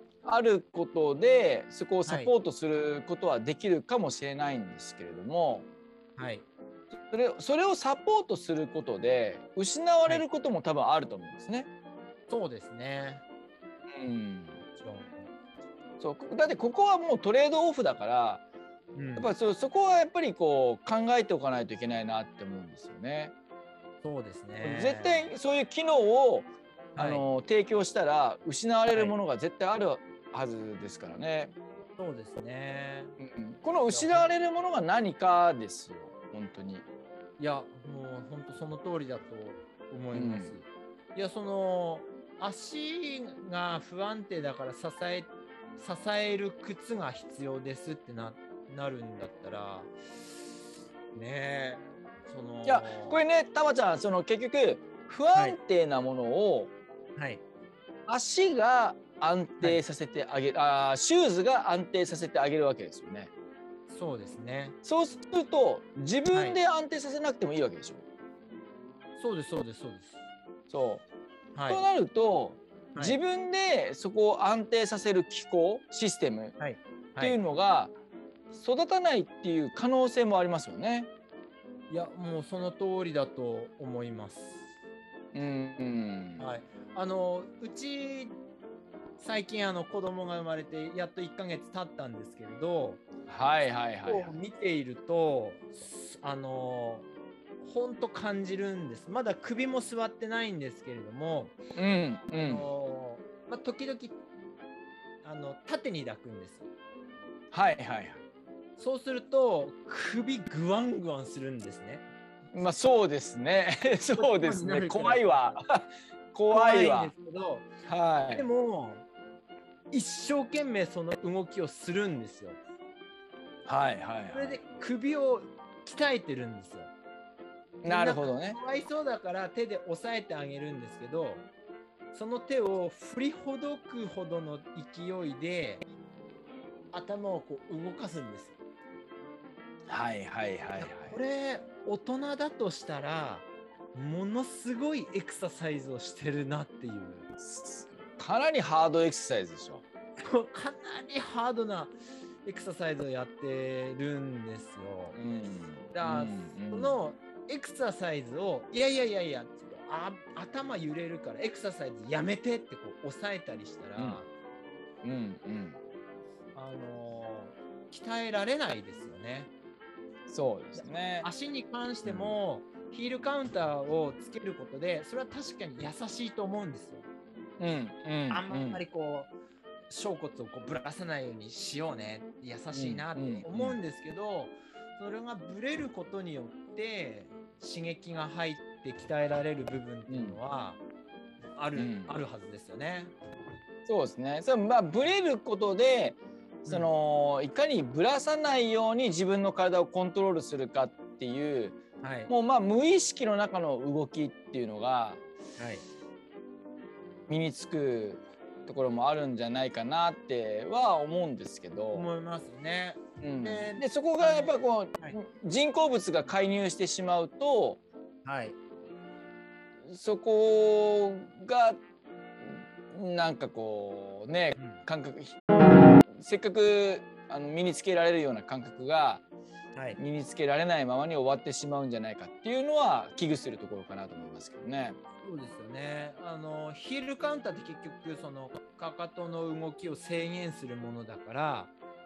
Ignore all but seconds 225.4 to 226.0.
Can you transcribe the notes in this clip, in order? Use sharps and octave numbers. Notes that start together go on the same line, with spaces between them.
E3 G#3
D#3 F#3
C#3 E3
B2 D#3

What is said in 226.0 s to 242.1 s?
せっかくあの身につけられるような感覚がはい。身につけられないままに終わってしまうんじゃないかっていうのは危惧するところかなと思いますけどね。そうですよね。あのヒールカウンターって結局そのかかとの動きを制限するものだから、